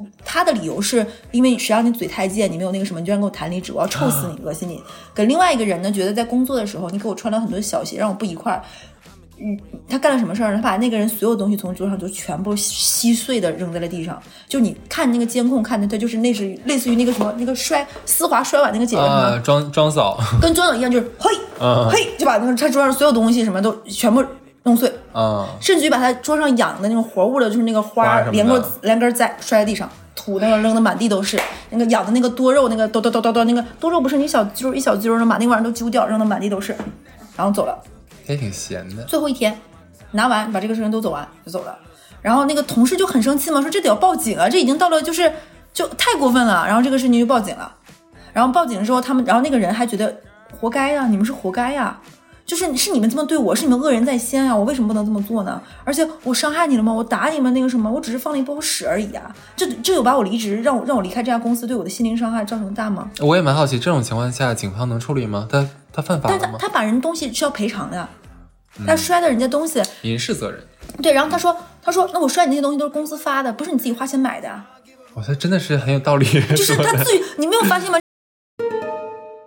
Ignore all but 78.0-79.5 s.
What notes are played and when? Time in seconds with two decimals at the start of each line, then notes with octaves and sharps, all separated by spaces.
78.59 A#4
78.71 A4
78.82 D#5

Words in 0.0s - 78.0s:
他的理由是因为谁让你嘴太贱，你没有那个什么，你居然跟我谈离职，我要臭死你，恶心你。给另外一个人呢，觉得在工作的时候你给我穿了很多小鞋，让我不愉快。嗯，他干了什么事儿呢？他把那个人所有东西从桌上就全部稀碎的扔在了地上。就你看那个监控看的，他就是类似于类似于那个什么那个摔丝滑摔碗那个姐姐什么，啊，庄庄嫂，跟庄嫂一样，就是嘿啊 嘿，就把那个他桌上所有东西什么都全部弄碎。啊，甚至于把他桌上养的那种活物的，就是那个花连根连根栽摔在地上，土那个扔的满地都是。那个养的那个多肉，那个叨叨叨叨叨，那个多肉不是你小揪儿一小揪儿能把那玩意儿都揪掉，扔的满地都是，然后走了。也挺闲的。最后一天拿完把这个事情都走完就走了。然后那个同事就很生气嘛，说这得要报警啊，这已经到了就是就太过分了。然后这个事情就报警了。然后报警之后，他们然后那个人还觉得活该呀、你们是活该呀、就是是你们这么对我，是你们恶人在先啊！我为什么不能这么做呢？而且我伤害你了吗？我打你们那个什么？我只是放了一包屎而已啊！这这有把我离职，让我让我离开这家公司，对我的心灵伤害造成大吗？我也蛮好奇，这种情况下警方能处理吗？他他犯法但他了吗？他把人东西是要赔偿的呀，他摔的人家东西，民事责任。对，然后他说他说那我摔你那些东西都是公司发的，不是你自己花钱买的啊。哇，他真的是很有道理。就是他自己，你没有发现吗？